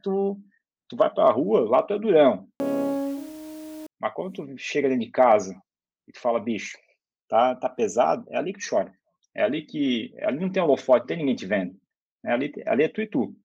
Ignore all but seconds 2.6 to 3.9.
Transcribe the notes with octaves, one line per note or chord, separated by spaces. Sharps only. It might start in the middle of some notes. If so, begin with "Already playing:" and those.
Already playing: C3 E3 G#3 B3 C#4
D#4